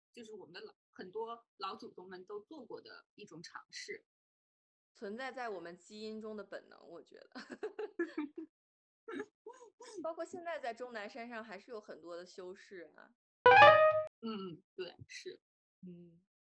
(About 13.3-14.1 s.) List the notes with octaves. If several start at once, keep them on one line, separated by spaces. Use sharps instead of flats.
B4
G5
G#5
D5
D#5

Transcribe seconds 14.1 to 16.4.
嗯，对，是，嗯，